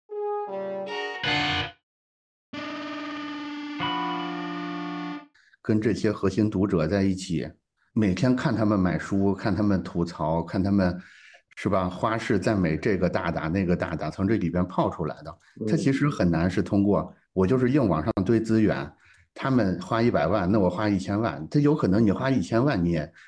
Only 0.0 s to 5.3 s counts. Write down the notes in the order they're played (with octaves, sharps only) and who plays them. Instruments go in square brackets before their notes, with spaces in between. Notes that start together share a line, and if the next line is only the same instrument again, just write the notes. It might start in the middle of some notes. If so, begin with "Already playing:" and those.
[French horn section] G#4
A#2 C#3 G3
[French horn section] D4 G#4 [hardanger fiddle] F#4 A#4
[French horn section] D#3 F#3 A#4 [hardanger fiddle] D4 F#5 [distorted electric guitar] F4 B4
[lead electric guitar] D4 D#4
[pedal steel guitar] F3 F#4 B5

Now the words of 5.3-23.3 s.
跟这些核心读者在一起，每天看他们买书，看他们吐槽，看他们。是吧？花式赞美这个大大那个大大，从这里边泡出来的，它其实很难是通过我就是硬往上堆资源，他们花一百万，那我花一千万，它有可能你花一千万你也